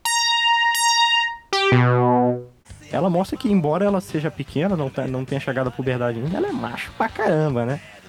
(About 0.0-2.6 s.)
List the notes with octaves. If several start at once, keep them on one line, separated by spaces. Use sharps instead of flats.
A#5
A#5
G4
B2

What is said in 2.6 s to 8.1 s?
ela mostra que, embora ela seja pequena, não, tá- não tenha chegado à puberdade ainda, ela é macho pra caramba, né?